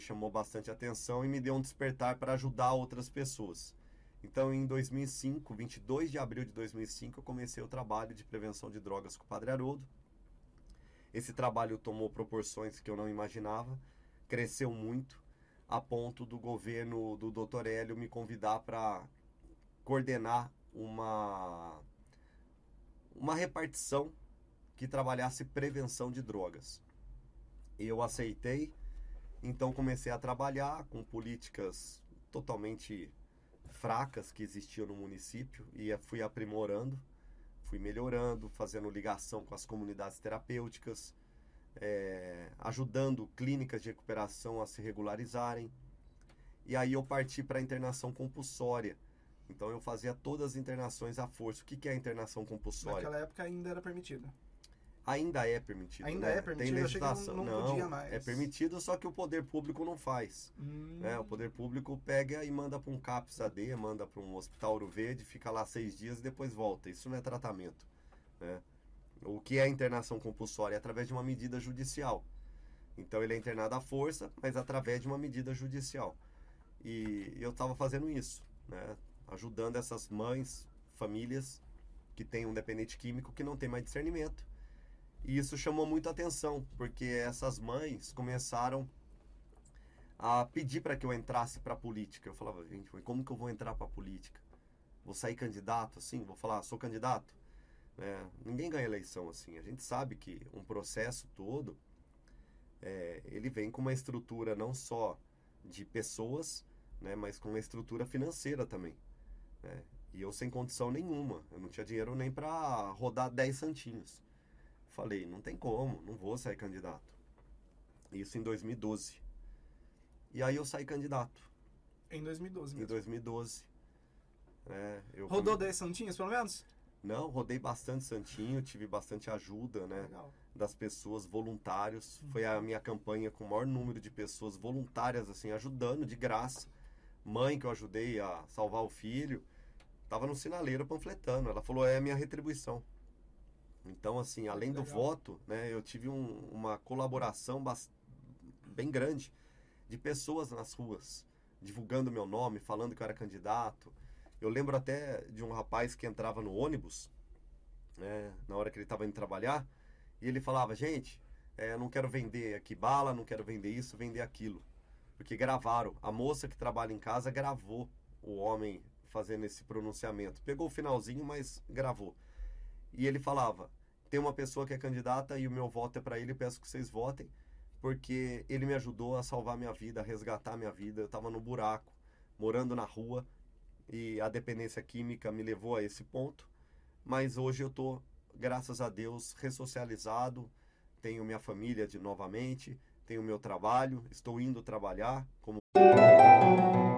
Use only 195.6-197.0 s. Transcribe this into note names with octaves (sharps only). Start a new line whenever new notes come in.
G3 F#4
B2 E5
B2
G5
B2
F#3
F#3
B2